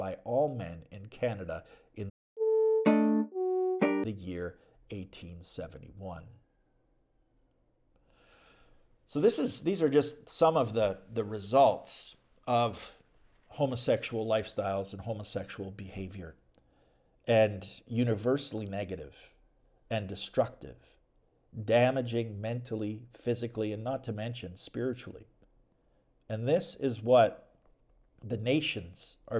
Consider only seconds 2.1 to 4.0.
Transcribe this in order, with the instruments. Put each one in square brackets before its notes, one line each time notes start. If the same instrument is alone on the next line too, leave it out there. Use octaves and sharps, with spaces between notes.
[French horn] A4
[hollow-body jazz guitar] A3 D4 A4 D#5
[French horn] F#4
[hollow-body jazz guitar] G3 D4 G4 A#4 D5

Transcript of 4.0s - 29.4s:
the year 1871. So this is these are just some of the, the results of homosexual lifestyles and homosexual behavior, and universally negative and destructive, damaging mentally, physically, and not to mention spiritually. And this is what the nations are